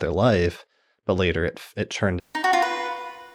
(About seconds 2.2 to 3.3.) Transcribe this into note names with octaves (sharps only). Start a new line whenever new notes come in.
D#4
F#4
F4
B4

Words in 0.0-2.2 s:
their life. But later it it turned